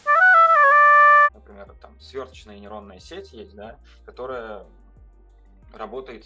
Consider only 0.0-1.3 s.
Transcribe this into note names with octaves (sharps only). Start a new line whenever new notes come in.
D5
E5
F#5
E5
E5
D5
C#5
D5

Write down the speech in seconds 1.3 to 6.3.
например, там сверточная нейронная сеть есть, да, которая работает